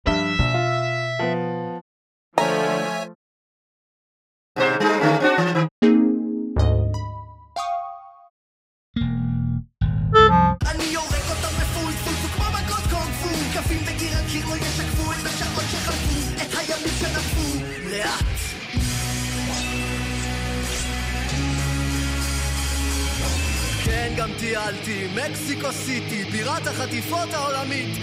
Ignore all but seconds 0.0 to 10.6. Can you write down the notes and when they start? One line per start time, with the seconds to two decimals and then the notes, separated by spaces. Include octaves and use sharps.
0.07 G2 F3 G3 E5 G7
0.39 A#1 B2
0.54 F4
1.19 F3 B3
2.38 D3 F3 A3 C#5 E5 G#5 A#5
4.56 G#2 B2 C5
4.80 G3 G#3 D#4
5.00 D3 A3 C#4
5.20 C4 D4 F#4
5.38 E3
5.55 D#3
5.82 A#3 C4 D#4 G#4
6.56 D2 G#2 D#5
6.94 B5
7.56 F5 G5 C#6 D#6
8.96 E1 A#3
9.81 D#1 G#1
10.14 C2 F#2 A4
10.29 F3